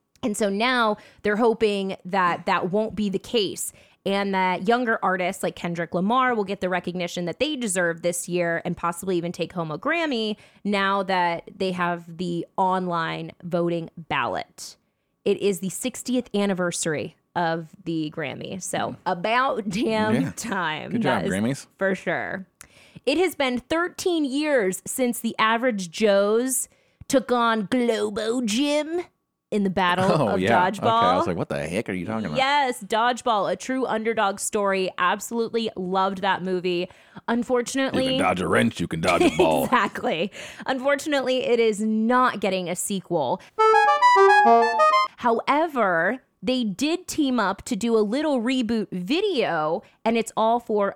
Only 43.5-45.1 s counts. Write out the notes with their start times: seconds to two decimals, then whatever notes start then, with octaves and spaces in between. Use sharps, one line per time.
43.59 A4
43.74 G#5
43.87 D5
44.02 B5
44.16 G4
44.28 G#5
44.45 A#3
44.61 A5
44.79 D#5
44.92 C6